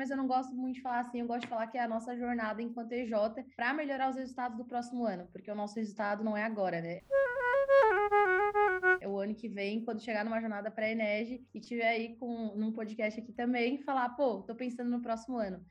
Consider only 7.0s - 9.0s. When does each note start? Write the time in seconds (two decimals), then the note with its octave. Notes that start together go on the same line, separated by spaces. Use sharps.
7.11 C#5
7.26 B4
7.35 C#5
7.40 B4
7.53 C#5
7.67 C#5
7.82 A4
7.91 F#4
7.97 G#4
8.10 G#4
8.25 F#4
8.39 G#4
8.53 G#4
8.68 F#4
8.81 F#4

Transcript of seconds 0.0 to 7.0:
mas eu não gosto muito de falar assim, eu gosto de falar que é a nossa jornada enquanto EJ para melhorar os resultados do próximo ano, porque o nosso resultado não é agora, né?